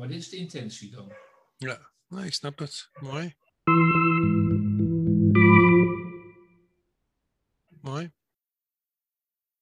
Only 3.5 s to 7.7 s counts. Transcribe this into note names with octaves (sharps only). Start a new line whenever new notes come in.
E3 C6 E6
E3
G#2
G#2
E3
G#2
F3 B5 D6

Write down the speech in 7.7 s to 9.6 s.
mooi.